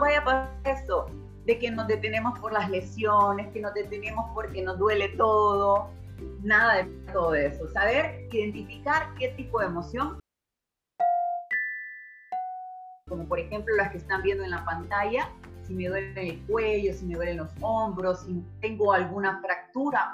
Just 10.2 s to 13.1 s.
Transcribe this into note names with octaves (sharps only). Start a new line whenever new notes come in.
F5 F#5
A6 B6
F#5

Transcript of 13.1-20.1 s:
como por ejemplo las que están viendo en la pantalla, si me duele el cuello, si me duelen los hombros, si tengo alguna fractura